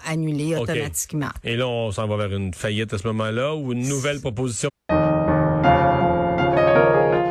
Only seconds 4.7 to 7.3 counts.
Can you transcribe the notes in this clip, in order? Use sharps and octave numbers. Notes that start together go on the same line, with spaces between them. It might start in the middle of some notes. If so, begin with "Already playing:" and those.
F1 D#2 D#3 D#5
F1 D#2 D#3
F1 D#2 C#3 F3 F5
F1 D#2 C#3 F3
D#2 C#3 F3 F5
C#5
D#5
C#5
D#2 C#3 F3 A#4
G#4
F3 F4